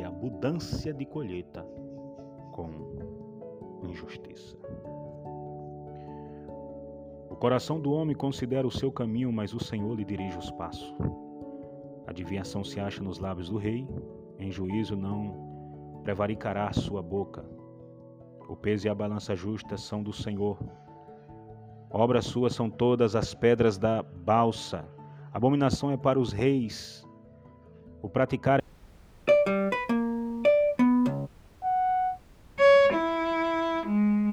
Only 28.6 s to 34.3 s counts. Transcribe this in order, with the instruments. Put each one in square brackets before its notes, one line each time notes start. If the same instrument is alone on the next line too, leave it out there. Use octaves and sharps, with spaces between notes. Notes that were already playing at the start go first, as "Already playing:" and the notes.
[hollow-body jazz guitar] D5
G3
B4
A#3
D5
B3
C#2
[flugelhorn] F#5
[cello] C#5
E4
G#3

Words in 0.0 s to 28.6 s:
a abundância de colheita com injustiça. Coração do homem considera o seu caminho, mas o Senhor lhe dirige os passos. A adivinhação se acha nos lábios do rei, em juízo não prevaricará sua boca. O peso e a balança justa são do Senhor. Obras suas são todas as pedras da balsa. Abominação é para os reis o praticar